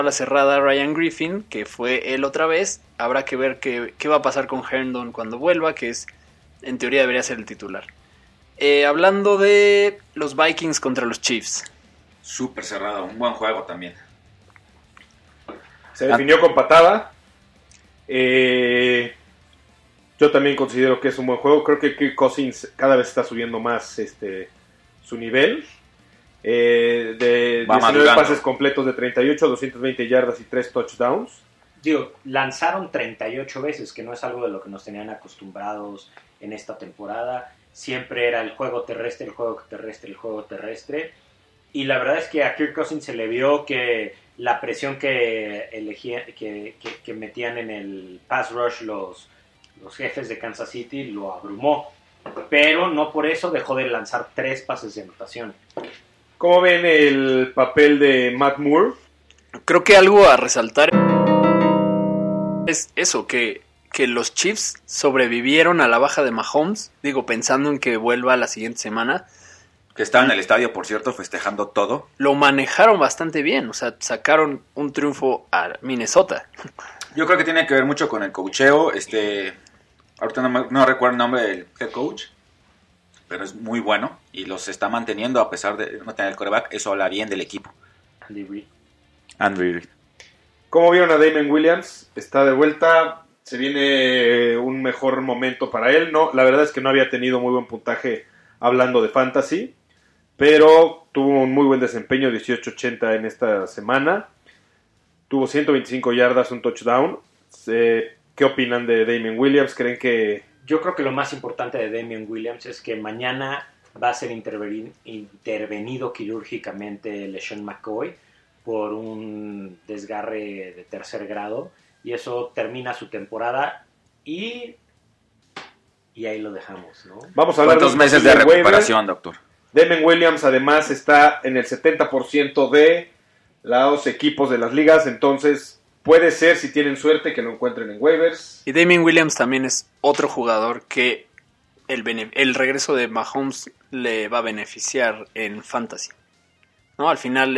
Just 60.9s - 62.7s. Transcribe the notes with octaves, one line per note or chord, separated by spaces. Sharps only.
C3 E3 G3 A#3 C#4 E4
D#4
D#4
E4
D#4